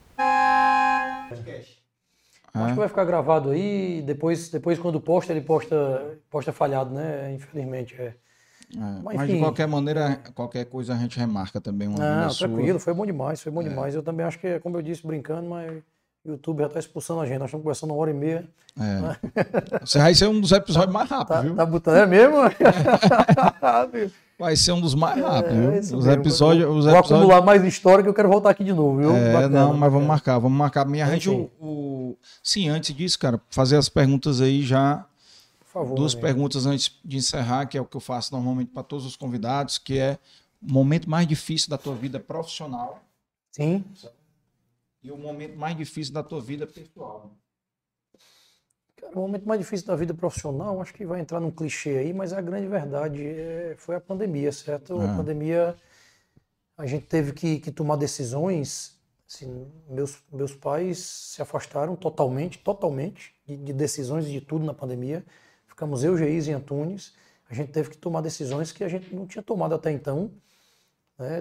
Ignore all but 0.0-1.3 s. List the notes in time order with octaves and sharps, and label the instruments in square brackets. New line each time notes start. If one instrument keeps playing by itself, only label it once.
[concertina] C4 G#5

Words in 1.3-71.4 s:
podcast. Acho É? que vai ficar gravado aí, depois, depois quando posta, ele posta, posta falhado, né? Infelizmente. É. É, Mas, Mas, de qualquer maneira, qualquer coisa a gente remarca também uma vinda Não, sua. tranquilo, foi bom demais, foi bom demais. Eu também acho que, é como eu disse, brincando, mas o YouTube já tá expulsando a gente. Nós estamos conversando uma hora e meia. É. Você vai ser um dos episódios mais rápidos, Tá, viu? tá botando, é mesmo? Vai ser um dos mais rápidos, viu? É os episódios. Os Vou episódios... acumular mais história que eu quero voltar aqui de novo, viu? É, Bacana, não, mas vamos marcar, vamos marcar. Minha gente, o, o- Sim, antes disso, cara, fazer as perguntas aí já. Por favor. Duas amigo. perguntas antes de encerrar, que é o que eu faço normalmente para todos os convidados, que é o momento mais difícil da tua vida profissional Sim. E o momento mais difícil da tua vida pessoal. Cara, o momento mais difícil da vida profissional, acho que vai entrar num clichê aí, mas a grande verdade é, foi a pandemia, certo? A É. pandemia, a gente teve que, que tomar decisões. Assim, meus, meus pais se afastaram totalmente, totalmente de, de decisões e de tudo na pandemia. Ficamos eu, Geise e Antunes. A gente teve que tomar decisões que a gente não tinha tomado até então, né?